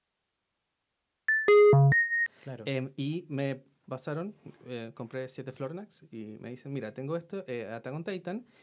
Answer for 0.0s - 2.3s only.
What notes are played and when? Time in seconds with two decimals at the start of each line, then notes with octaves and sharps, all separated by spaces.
1.28 A6
1.48 G#4
1.73 C#3
1.92 A#6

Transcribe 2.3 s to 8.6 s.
claro. Y me pasaron, eh, compré siete Flornax y me dicen, mira, tengo esto, eh, Attack on Titan,